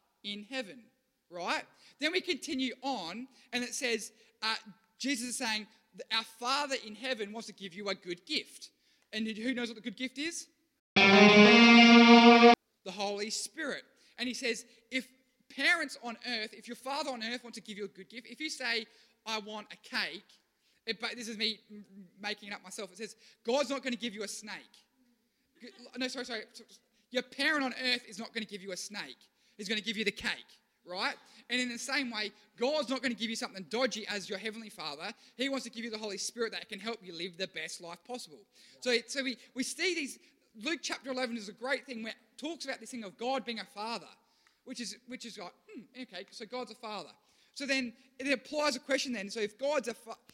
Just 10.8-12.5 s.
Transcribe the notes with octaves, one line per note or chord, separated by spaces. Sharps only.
G3
G#3
G#3
A#3